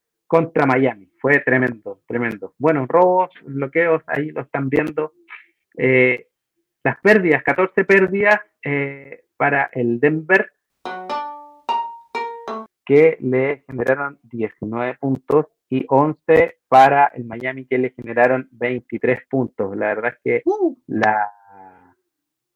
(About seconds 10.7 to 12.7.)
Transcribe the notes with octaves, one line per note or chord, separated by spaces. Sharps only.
F#3
D4
A#5
A#4
A3